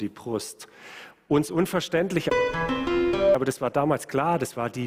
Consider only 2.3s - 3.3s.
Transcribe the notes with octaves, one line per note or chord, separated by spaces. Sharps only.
B4
E3
C4
F4
G3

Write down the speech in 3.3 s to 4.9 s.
aber das war damals klar, das war die